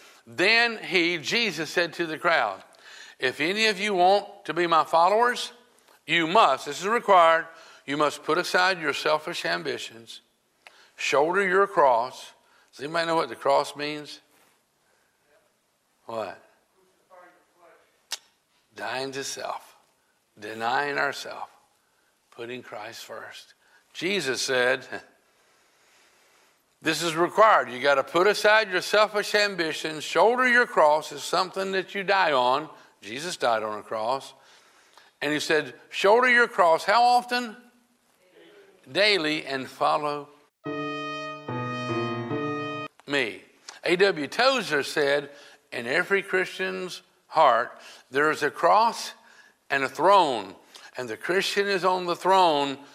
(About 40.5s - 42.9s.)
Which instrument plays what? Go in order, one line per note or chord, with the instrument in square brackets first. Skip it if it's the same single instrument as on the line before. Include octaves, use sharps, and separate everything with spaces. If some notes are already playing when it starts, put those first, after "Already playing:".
[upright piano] D3 [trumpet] D#5
[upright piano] B2 [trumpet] D#5
[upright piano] A#2
[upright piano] D3 [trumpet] D#5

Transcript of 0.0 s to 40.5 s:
Then he, Jesus, said to the crowd, If any of you want to be my followers, you must, this is required, you must put aside your selfish ambitions, shoulder your cross. Does anybody know what the cross means? What? Dying to self, denying ourselves, putting Christ first. Jesus said, This is required. You got to put aside your selfish ambitions, shoulder your cross is something that you die on. Jesus died on a cross. And he said, Shoulder your cross how often? Daily, and follow